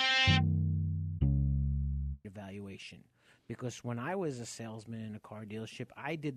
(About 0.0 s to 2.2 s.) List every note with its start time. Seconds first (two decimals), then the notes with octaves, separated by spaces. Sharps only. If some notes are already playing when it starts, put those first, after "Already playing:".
Already playing: C4
0.27 F#2 D#3 A3
1.21 C#2 C#3 G#3 C#4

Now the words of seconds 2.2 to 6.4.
evaluation. Because when I was a salesman in a car dealership, I did